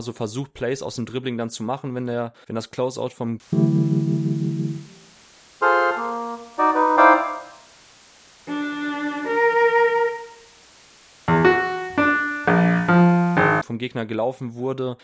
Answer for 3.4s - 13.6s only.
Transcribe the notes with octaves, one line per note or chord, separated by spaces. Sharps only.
D3 E3 F#3 A3 E4 G4
F4 G#4 A4 C5 C6 F6
A#3
D#4 F#4 D5
D#4 B4
D#4 E4 C5 D5 F5 G5
D4
A#4
E2
F#4
D4
A#1
F3
G#1